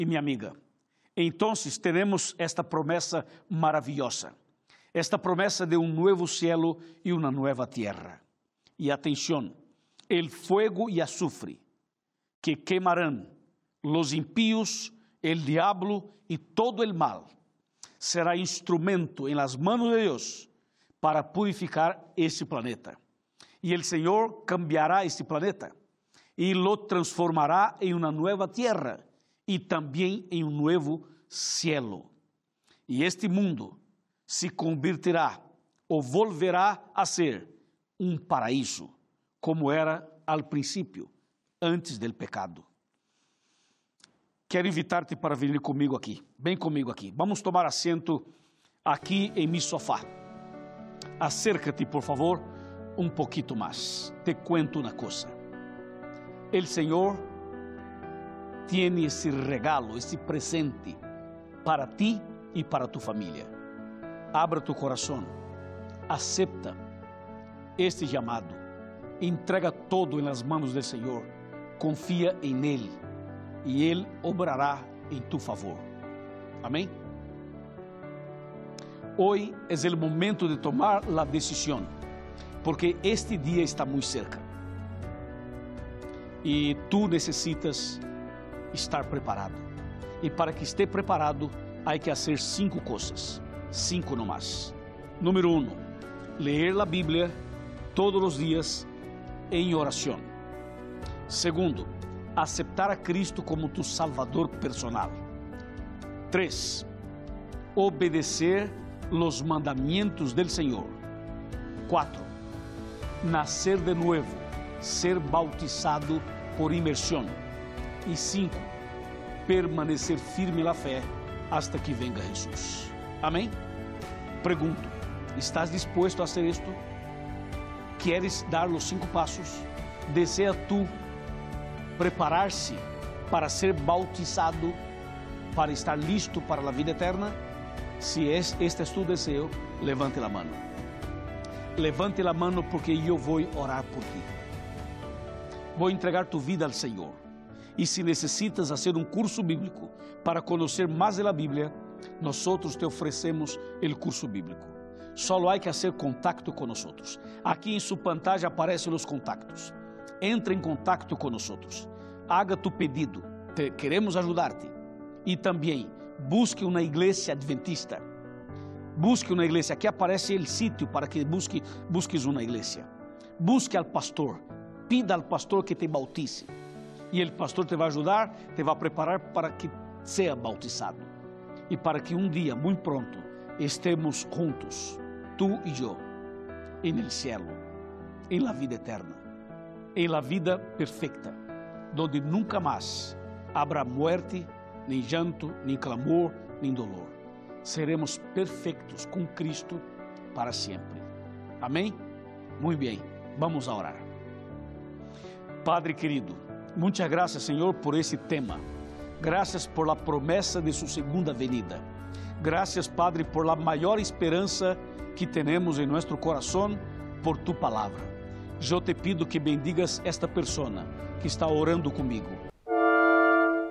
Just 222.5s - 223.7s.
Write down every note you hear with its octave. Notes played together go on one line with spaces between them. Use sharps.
E4 A4 D5 F5